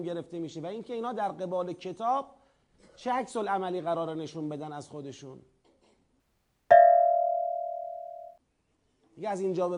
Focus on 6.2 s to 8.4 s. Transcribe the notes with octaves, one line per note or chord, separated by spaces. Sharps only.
D5 E5 F5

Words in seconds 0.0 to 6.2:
گرفته میشه و اینکه اینا در قبال کتاب چه عکس عملی قرار نشون بدن از خودشون.